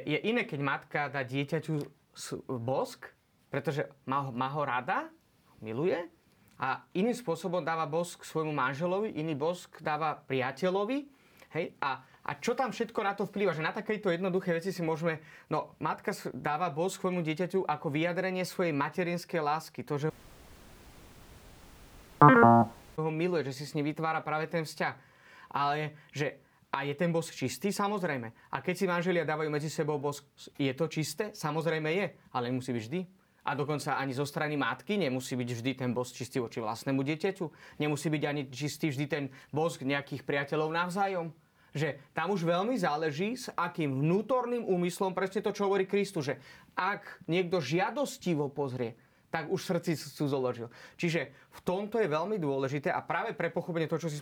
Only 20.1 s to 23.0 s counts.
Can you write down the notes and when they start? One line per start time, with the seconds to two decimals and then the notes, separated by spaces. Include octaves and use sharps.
22.22 D3
22.29 C4
22.36 A#3
22.43 A#2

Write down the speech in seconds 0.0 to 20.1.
je iné, keď matka dá dieťaťu bosk, pretože má, má ho rada, miluje, a iným spôsobom dáva bosk svojmu manželovi, iný bosk dáva priateľovi. Hej? A a čo tam všetko na to vplýva? Že na takéto jednoduché veci si môžeme... No, matka dáva bosk svojmu dieťaťu ako vyjadrenie svojej materinskej lásky. To, že